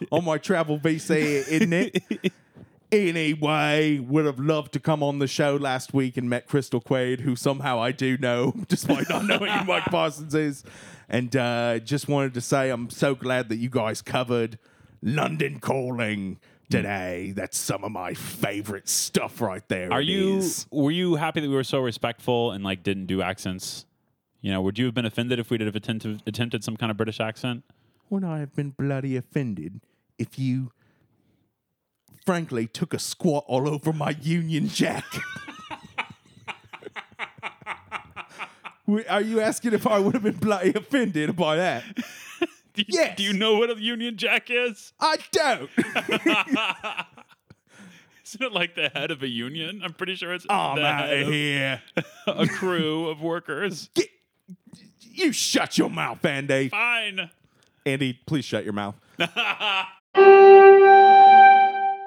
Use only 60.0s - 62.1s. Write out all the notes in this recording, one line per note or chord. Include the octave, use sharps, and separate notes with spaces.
G4
G5